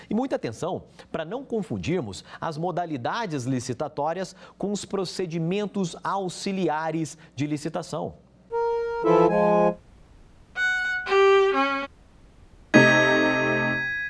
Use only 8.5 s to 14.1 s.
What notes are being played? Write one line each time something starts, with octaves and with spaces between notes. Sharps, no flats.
A#4
E3 F3 E4 F4 A4 E5
F3 G#3 G#5
F#5
G4
C#4
C3 A3 D#4 G#6 B6 D#7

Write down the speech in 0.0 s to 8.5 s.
E muita atenção para não confundirmos as modalidades licitatórias com os procedimentos auxiliares de licitação.